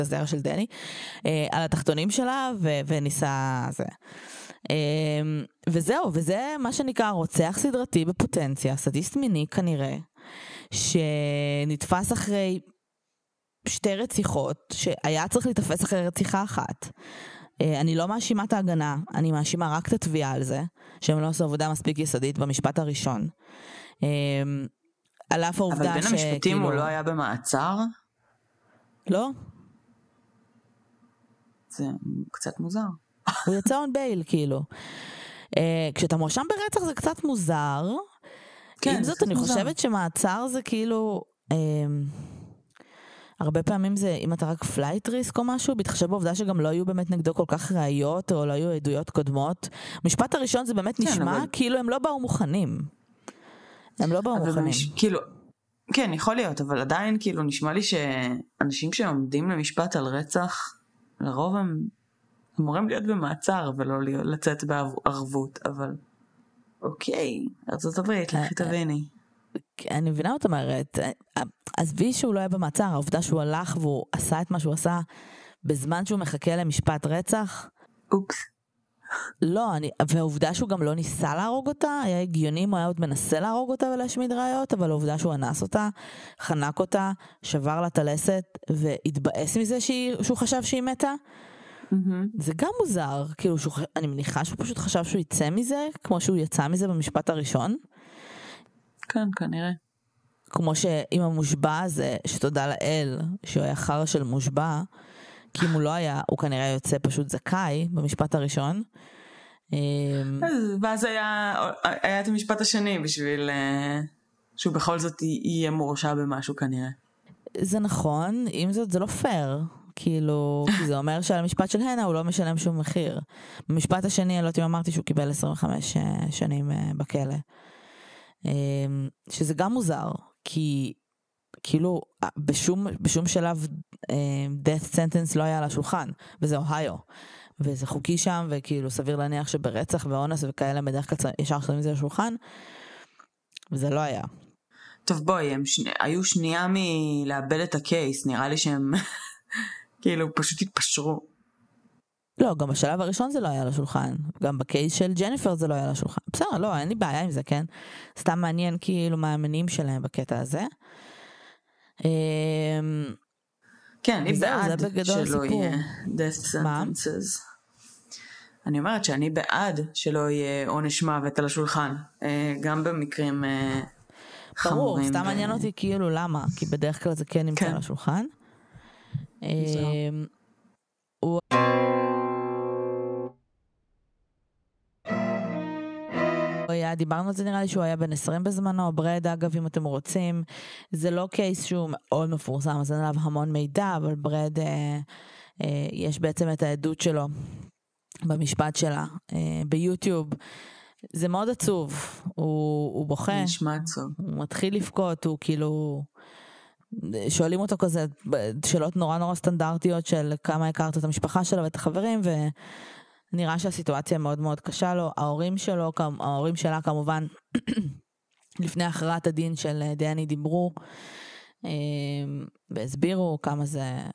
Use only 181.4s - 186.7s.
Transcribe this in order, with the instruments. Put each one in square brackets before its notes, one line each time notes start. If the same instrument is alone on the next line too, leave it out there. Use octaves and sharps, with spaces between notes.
[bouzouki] B2 C4
[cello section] A#2 F3 G3 E5
D#4
E3 B3 E4 F4 D#5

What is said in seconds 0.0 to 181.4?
הזרע של דני, אה, על התחתונים שלה וניסה זה. אה, וזהו, וזה מה שנקרא רוצח סדרתי בפוטנציה, סדיסט מיני כנראה, שנתפס אחרי שתי רציחות, שהיה צריך להיתפס אחרי רציחה אחת. אה, אני לא מאשימה את ההגנה, אני מאשימה רק את התביעה על זה, שהם לא עשו עבודה מספיק יסודית במשפט הראשון. אה, על אף העובדה ש... אבל בין המשפטים הוא לא היה במעצר? לא. זה קצת מוזר. הוא יצא און בייל, כאילו. אה, כשאתה מואשם ברצח זה קצת מוזר. כן, עם זאת, אני מוזר. חושבת שמעצר זה כאילו... הרבה פעמים זה אם אתה רק flight risk או משהו, בהתחשב בעובדה שגם לא היו באמת נגדו כל כך ראיות או לא היו עדויות קודמות. המשפט הראשון זה באמת כן, נשמע אבל... כאילו הם לא באו מוכנים. הם לא באו מוכנים. מש... כאילו, כן יכול להיות אבל עדיין כאילו נשמע לי שאנשים שעומדים למשפט על רצח לרוב הם אמורים להיות במעצר ולא לצאת בערבות אבל אוקיי ארצות הברית לכי אה, תביני. אני מבינה את אומרת, עזבי שהוא לא היה במעצר, העובדה שהוא הלך והוא עשה את מה שהוא עשה בזמן שהוא מחכה למשפט רצח. אופס. לא, אני, והעובדה שהוא גם לא ניסה להרוג אותה, היה הגיוני אם הוא היה עוד מנסה להרוג אותה ולהשמיד ראיות, אבל העובדה שהוא אנס אותה, חנק אותה, שבר לה את הלסת והתבאס מזה שהיא, שהוא חשב שהיא מתה. Mm-hmm. זה גם מוזר, כאילו שהוא, אני מניחה שהוא פשוט חשב שהוא יצא מזה, כמו שהוא יצא מזה במשפט הראשון. כן, כנראה. כמו שעם המושבע הזה, שתודה לאל שהוא היה חרא של מושבע, כי אם הוא לא היה, הוא כנראה יוצא פשוט זכאי במשפט הראשון. אמ, ואז היה, היה את המשפט השני בשביל אה, שהוא בכל זאת יהיה מורשע במשהו כנראה. זה נכון, עם זאת זה לא פייר. כאילו, כי זה אומר שעל המשפט של הנה הוא לא משלם שום מחיר. במשפט השני, אני לא יודעת אם אמרתי שהוא קיבל 25 אה, שנים אה, בכלא. אמ, שזה גם מוזר, כי כאילו בשום, בשום שלב אמ, death sentence לא היה על השולחן, וזה אוהיו. וזה חוקי שם, וכאילו סביר להניח שברצח ואונס וכאלה בדרך כלל ישר שמים את זה לשולחן, וזה לא היה. טוב בואי, הם שני, היו שנייה מלאבד את הקייס, נראה לי שהם כאילו פשוט התפשרו. לא, גם בשלב הראשון זה לא היה על השולחן, גם בקייס של ג'ניפר זה לא היה על השולחן. בסדר, לא, אין לי בעיה עם זה, כן? סתם מעניין כאילו מה המניעים שלהם בקטע הזה. אמ, כן, אני בעד שלא יהיה death sentences. אני אומרת שאני בעד שלא יהיה עונש מוות על השולחן, אה, גם במקרים אה, חמורים. ברור, סתם מעניין אותי כאילו למה, כי בדרך כלל זה כן נמצא כן. על השולחן. אמ, הוא